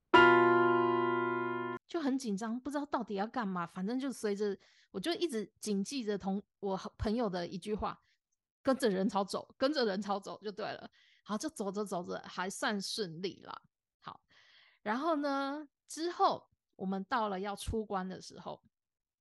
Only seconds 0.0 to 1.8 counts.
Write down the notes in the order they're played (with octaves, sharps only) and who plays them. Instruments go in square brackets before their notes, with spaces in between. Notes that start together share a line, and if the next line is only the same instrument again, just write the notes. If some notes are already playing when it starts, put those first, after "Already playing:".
[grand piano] B2 F4 B5 F6 F7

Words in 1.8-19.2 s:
就很紧张，不知道到底要干嘛。反正就随着，我就一直谨记着同我朋友的一句话：跟着人潮走，跟着人潮走就对了。好，就走着走着还算顺利了。好，然后呢，之后我们到了要出关的时候，